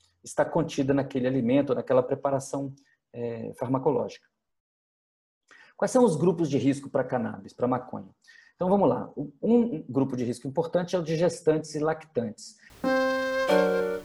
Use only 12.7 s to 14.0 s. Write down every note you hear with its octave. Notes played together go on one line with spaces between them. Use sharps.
C4 C5
F#3 D4 F#4 A#4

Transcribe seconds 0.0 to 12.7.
está contida naquele alimento, naquela preparação é, farmacológica. Quais são os grupos de risco para cannabis, para maconha? Então vamos lá. Um grupo de risco importante é o de gestantes e lactantes.